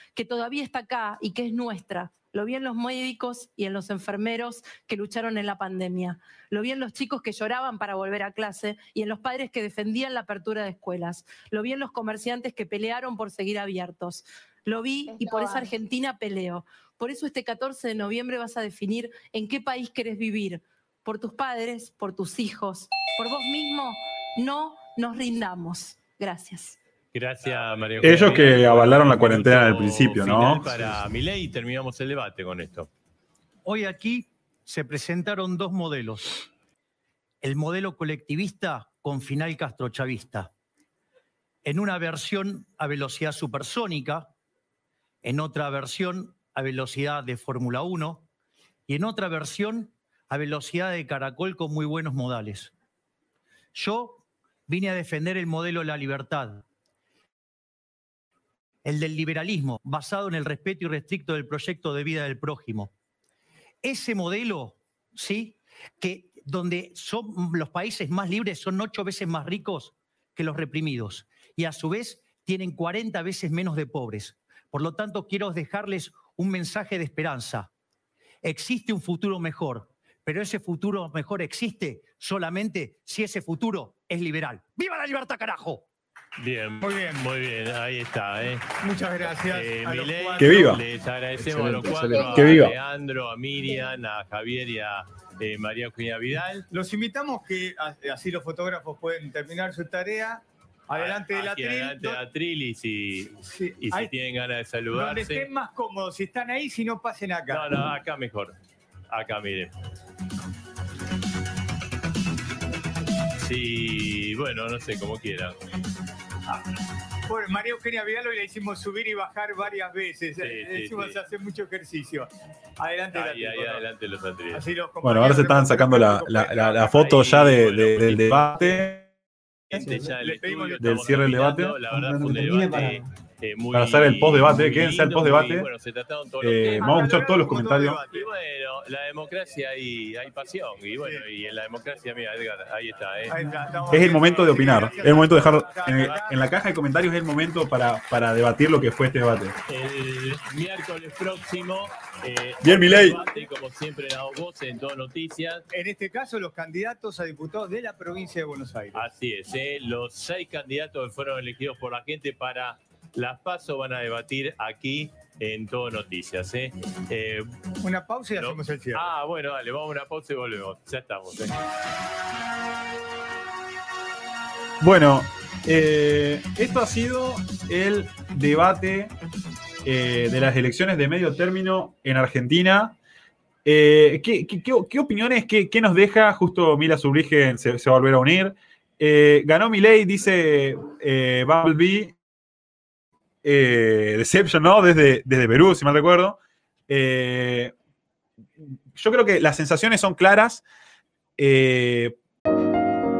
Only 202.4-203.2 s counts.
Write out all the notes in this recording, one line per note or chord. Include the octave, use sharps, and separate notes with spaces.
G#2 F#3 A#3 C#4 D#5
F5
F#3 A#3 C#4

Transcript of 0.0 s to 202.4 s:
que todavía está acá y que es nuestra. Lo vi en los médicos y en los enfermeros que lucharon en la pandemia. Lo vi en los chicos que lloraban para volver a clase y en los padres que defendían la apertura de escuelas. Lo vi en los comerciantes que pelearon por seguir abiertos. Lo vi y por esa Argentina peleo. Por eso este 14 de noviembre vas a definir en qué país querés vivir. Por tus padres, por tus hijos, por vos mismo. No nos rindamos. Gracias. Gracias, María Eugenia Ellos que avalaron la cuarentena al principio, final ¿no? Para Milei y terminamos el debate con esto. Hoy aquí se presentaron dos modelos. El modelo colectivista con final castrochavista. En una versión a velocidad supersónica, en otra versión a velocidad de Fórmula 1 y en otra versión a velocidad de caracol con muy buenos modales. Yo vine a defender el modelo de la libertad, el del liberalismo, basado en el respeto irrestricto del proyecto de vida del prójimo. Ese modelo, ¿sí? Que donde son los países más libres son ocho veces más ricos que los reprimidos y a su vez tienen 40 veces menos de pobres. Por lo tanto, quiero dejarles un mensaje de esperanza. Existe un futuro mejor, pero ese futuro mejor existe solamente si ese futuro es liberal. ¡Viva la libertad, carajo! Bien, muy bien, muy bien, ahí está. ¿eh? Muchas gracias. Eh, a los Milei, cuatro. Que viva. Les agradecemos a los cuatro, excelente. Que viva. a Leandro, a Miriam, a Javier y a eh, María Eugenia Vidal. Los invitamos que así los fotógrafos pueden terminar su tarea. Adelante de la Aquí tril, adelante de la tril y si, y si tienen ganas de Donde saludarse. estén más cómodos, si están ahí, si no pasen acá. No, no, acá mejor. Acá, miren. Sí, bueno, no sé, como quieran. Bueno, María Eugenia Vidal hoy la hicimos subir y bajar varias veces. Eh, sí, Le hicimos sí. hacer mucho ejercicio. Adelante de la Ahí, ahí adelante los los Bueno, ahora se están sacando la, la- la- la foto ya de- de- del debate. Ya del estudio, cierre del debate. La verdad fue un debate eh, muy Para hacer el post-debate, quédense al post-debate. Bueno, se trataron todos los Eh, temas. vamos a escuchar todos los comentarios. Y bueno, la democracia hay, hay pasión. Y bueno, y en la democracia, mira, Edgar, ahí está. ¿eh? Ahí está, estamos Es el momento de opinar. Es el momento de dejar en, la caja de comentarios es el momento para, para debatir lo que fue este debate. El miércoles próximo. eh, Bien, debate, Como siempre, damos voz en todas noticias. En este caso, los candidatos a diputados de la provincia de Buenos Aires. Así es, ¿eh? los seis candidatos que fueron elegidos por la gente para las PASO van a debatir aquí en Todo Noticias. ¿eh? Eh, Una pausa y no- hacemos el cierre. Ah, bueno, dale, vamos a una pausa y volvemos. Ya estamos. ¿eh? Bueno, eh, esto ha sido el debate eh, de las elecciones de medio término en Argentina. Eh, ¿qué, qué- qué- qué opiniones, qué, qué nos deja? Justo Mila Subrigen se, se va a volver a unir. Eh, ganó Milei, dice eh, Bumblebee. Eh, Deception, ¿no? Desde, desde Perú, si mal recuerdo. Eh, yo creo que las sensaciones son claras. Eh,